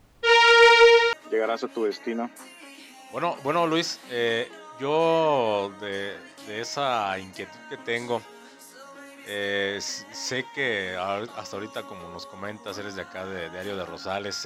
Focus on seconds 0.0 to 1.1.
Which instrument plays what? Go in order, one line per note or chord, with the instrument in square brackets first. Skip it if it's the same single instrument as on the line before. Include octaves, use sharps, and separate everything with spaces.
[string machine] A#4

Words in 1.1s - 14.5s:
llegarás a tu destino. Bueno, bueno Luis, eh, yo de, de esa inquietud que tengo, eh, sé que hasta ahorita, como nos comentas, eres de acá de Diario de Rosales,